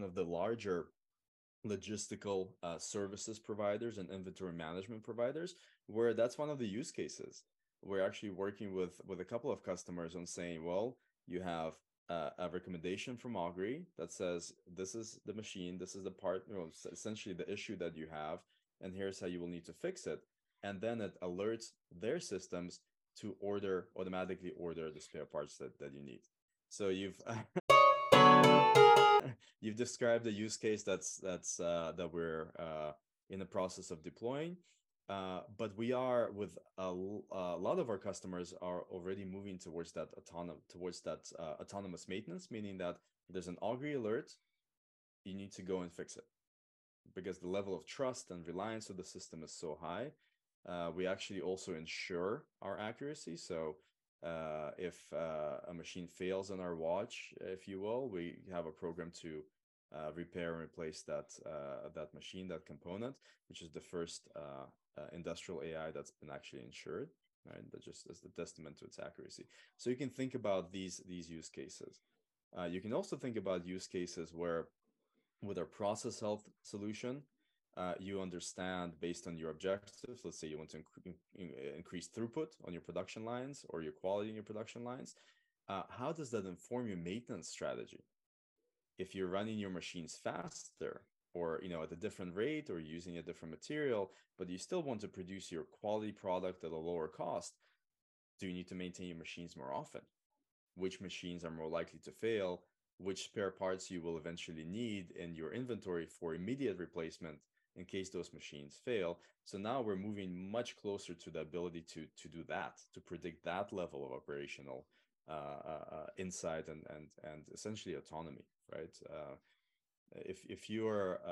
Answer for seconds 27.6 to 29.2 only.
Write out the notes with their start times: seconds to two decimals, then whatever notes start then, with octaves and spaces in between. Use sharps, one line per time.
27.70 C#5 D#5
28.12 D3 F#3 B3 D4 B4 C#5
28.44 A4 B4
28.75 G#4 A#4
28.96 G#4 A#4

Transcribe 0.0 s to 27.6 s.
of the larger logistical services providers and inventory management providers, where that's one of the use cases we're actually working with with a couple of customers on saying, well, you have uh, a recommendation from Augury that says this is the machine, this is the part, you know, essentially the issue that you have, and here's how you will need to fix it. And then it alerts their systems to order automatically order the spare parts that, that you need. So you've